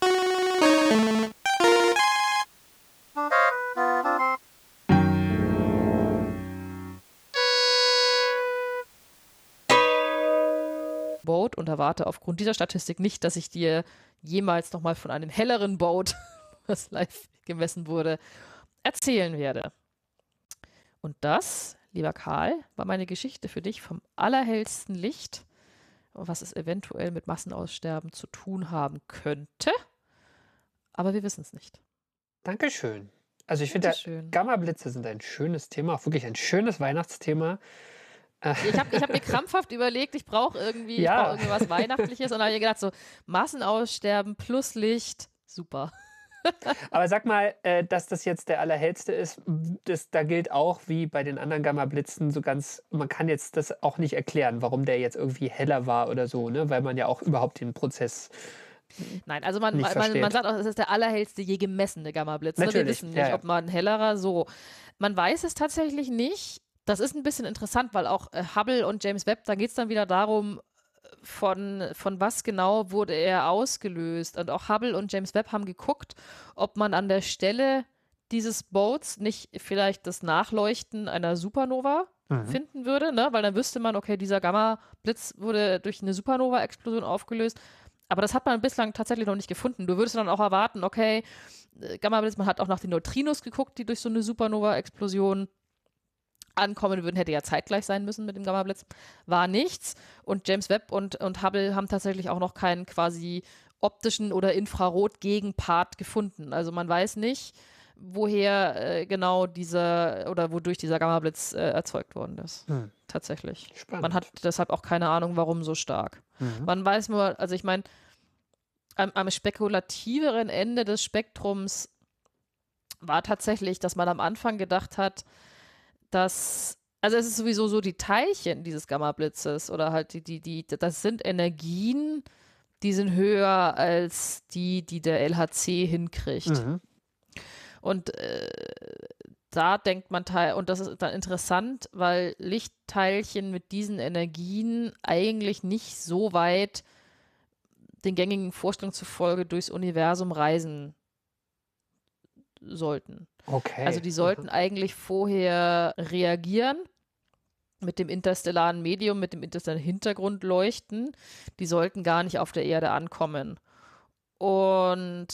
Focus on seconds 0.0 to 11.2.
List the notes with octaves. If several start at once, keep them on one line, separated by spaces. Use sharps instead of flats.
F#4
D#4 C#5
A3
G5
F4 A#4
G#5 C6
D4
C5 C#5 D#5 F5
B4
B3 F4
C4 D4 F4
C4 C6
F#2 D#3 G5
A#1 G#2 A3
B4 C#5
D#4 B4 C#5